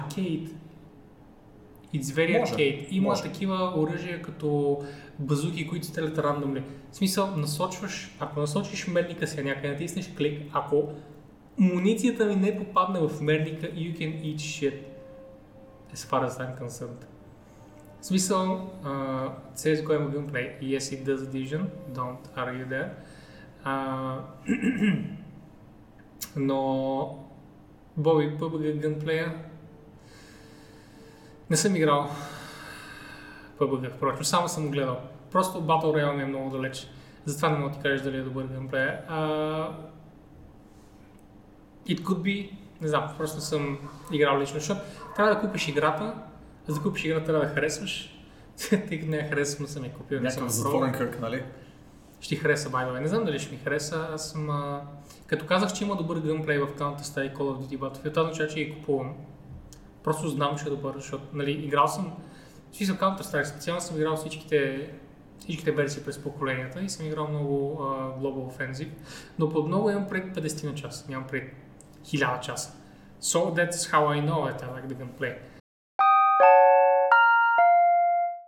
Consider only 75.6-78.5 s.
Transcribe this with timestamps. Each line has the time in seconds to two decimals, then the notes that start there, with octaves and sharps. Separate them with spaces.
75.99 G5 D#6
76.40 C#5 F#5 A5
77.12 A#5 F6
77.58 F5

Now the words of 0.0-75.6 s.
arcade. It's very Може, arcade. Има може. такива оръжия като базуки, които стрелят рандомли. В смисъл, насочваш, ако насочиш мерника си, някъде натиснеш клик, ако муницията ми не попадне в мерника, you can eat shit. As far as I'm concerned. В смисъл, uh, CSGO има gameplay. Yes, it does vision. Don't argue there. Uh, но Боби, PUBG гънплея не съм играл PUBG, впрочем, само съм гледал. Просто Battle Royale е много далеч. Затова не мога да ти кажеш дали е добър геймплей. А... It could be, не знам, просто съм играл лично, защото трябва да купиш играта, за да купиш играта трябва да харесваш. Тъй като не я харесвам, съм я купил, Някакъв я затворен кръг, нали? Ще хареса, way. Не знам дали ще ми хареса. Аз съм... А... Като казах, че има добър гънплей в Counter-Strike Call of Duty Battlefield, това означава, че ги купувам. Просто знам, че е добър, защото нали, играл съм, смисъл Counter-Strike специално съм играл всичките, всичките версии през поколенията и съм играл много uh, Global Offensive, но под много имам пред 50 на час, нямам пред 1000 часа. So that's how I know it, I like the gunplay.